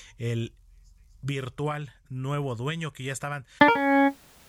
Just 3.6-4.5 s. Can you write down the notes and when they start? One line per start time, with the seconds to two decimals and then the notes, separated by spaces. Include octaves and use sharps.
3.61 D4
3.68 A#4
3.75 C#4